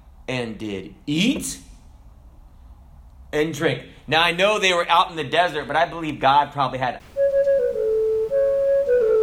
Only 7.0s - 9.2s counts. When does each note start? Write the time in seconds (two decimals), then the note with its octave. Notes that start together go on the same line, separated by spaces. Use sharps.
7.17 C#5
7.31 C#5
7.45 C#5
7.59 B4
7.73 A4
8.30 C#5
8.87 B4
9.02 A4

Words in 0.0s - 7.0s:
and did eat and drink. Now I know they were out in the desert, but I believe God probably had